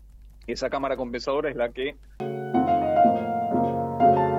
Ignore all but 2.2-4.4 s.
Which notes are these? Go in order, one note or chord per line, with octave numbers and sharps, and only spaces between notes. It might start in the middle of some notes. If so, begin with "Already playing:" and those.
Already playing: C#3 F#3 A3 F#5
F2 D#3 A3 C4 F4 F#5
F5
D#5
F5
A2 F3 A#3
F#2 C#3 F3 A#3
F2 C#3 F#3 A3 F5
A5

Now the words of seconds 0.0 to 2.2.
esa cámara compensadora es la que